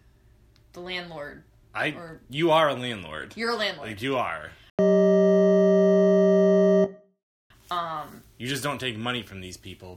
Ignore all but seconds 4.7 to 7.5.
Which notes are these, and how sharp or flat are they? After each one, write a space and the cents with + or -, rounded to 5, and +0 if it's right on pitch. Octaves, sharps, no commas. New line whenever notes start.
F#3 +20 G4 +0 D#5 +0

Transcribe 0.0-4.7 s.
the landlord. I, or- you are a landlord. You're a landlord, Like, you are.